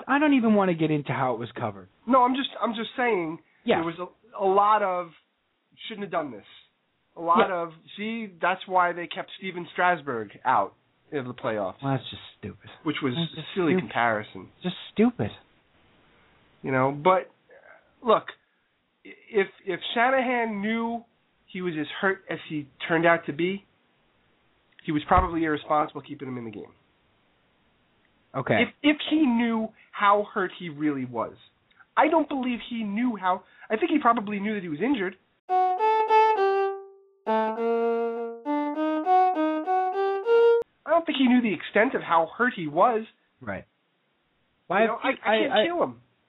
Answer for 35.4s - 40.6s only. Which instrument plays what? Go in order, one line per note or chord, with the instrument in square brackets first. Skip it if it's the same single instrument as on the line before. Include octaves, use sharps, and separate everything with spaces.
[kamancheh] F#4
A4
A4
G4
A3
A#3
D4
D#4
F#4
D#4
F#4
G4
A#4